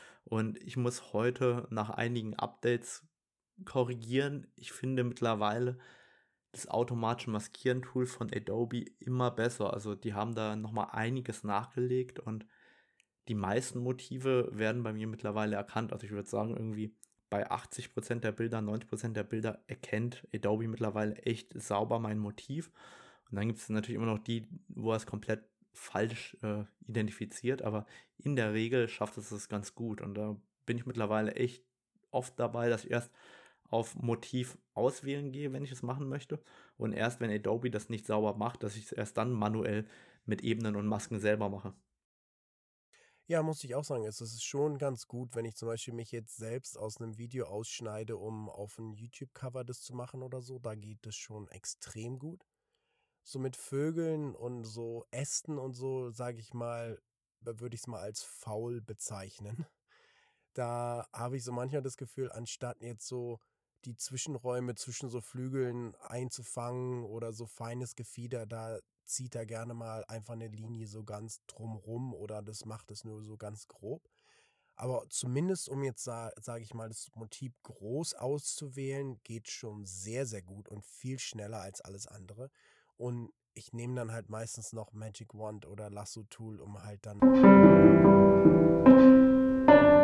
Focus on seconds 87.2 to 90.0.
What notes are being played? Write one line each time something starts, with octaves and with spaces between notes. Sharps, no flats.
C4
G3
E3
E3
G3
E3
C4
D4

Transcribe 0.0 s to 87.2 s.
Und ich muss heute nach einigen Updates korrigieren. Ich finde mittlerweile das automatische Maskieren-Tool von Adobe immer besser. Also die haben da nochmal einiges nachgelegt und die meisten Motive werden bei mir mittlerweile erkannt. Also ich würde sagen, irgendwie bei 80% der Bilder, 90% der Bilder erkennt Adobe mittlerweile echt sauber mein Motiv. Und dann gibt es natürlich immer noch die, wo er es komplett falsch äh, identifiziert, aber in der Regel schafft es es ganz gut. Und da bin ich mittlerweile echt oft dabei, dass ich erst auf Motiv auswählen gehe, wenn ich es machen möchte. Und erst wenn Adobe das nicht sauber macht, dass ich es erst dann manuell mit Ebenen und Masken selber mache. Ja, muss ich auch sagen, es ist schon ganz gut, wenn ich zum Beispiel mich jetzt selbst aus einem Video ausschneide, um auf ein YouTube-Cover das zu machen oder so. Da geht es schon extrem gut so mit Vögeln und so Ästen und so, sage ich mal, würde ich es mal als faul bezeichnen. Da habe ich so manchmal das Gefühl, anstatt jetzt so die Zwischenräume zwischen so Flügeln einzufangen oder so feines Gefieder, da zieht er gerne mal einfach eine Linie so ganz drumrum oder das macht es nur so ganz grob. Aber zumindest, um jetzt, sage ich mal, das Motiv groß auszuwählen, geht schon sehr, sehr gut und viel schneller als alles andere. Und ich nehme dann halt meistens noch Magic Wand oder Lasso Tool, um halt dann